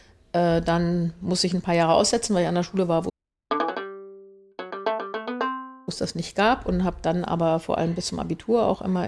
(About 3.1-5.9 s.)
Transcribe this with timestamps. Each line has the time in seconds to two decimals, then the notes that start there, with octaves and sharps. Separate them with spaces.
3.51 D3
3.60 E3
3.68 F#3
3.76 G3
4.59 F#3
4.72 G3
4.86 A3
5.00 G3
5.14 A3
5.27 B3
5.41 C4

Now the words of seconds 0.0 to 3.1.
äh, dann musste ich ein paar Jahre aussetzen, weil ich an der Schule war, wo